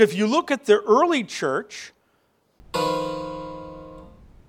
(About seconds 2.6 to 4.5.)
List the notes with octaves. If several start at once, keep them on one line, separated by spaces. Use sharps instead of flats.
D#3 F3 B4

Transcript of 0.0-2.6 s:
If you look at the early church,